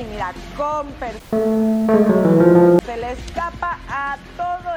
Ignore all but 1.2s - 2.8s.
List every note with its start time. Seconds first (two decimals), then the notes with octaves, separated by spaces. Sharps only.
1.33 A3
1.88 A3
1.94 G#3
2.09 F#3
2.24 E3
2.40 F3
2.55 F3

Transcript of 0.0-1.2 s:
mira, Comper